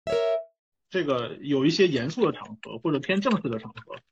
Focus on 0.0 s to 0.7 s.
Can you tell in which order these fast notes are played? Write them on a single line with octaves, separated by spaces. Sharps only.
E5 C#5 A#4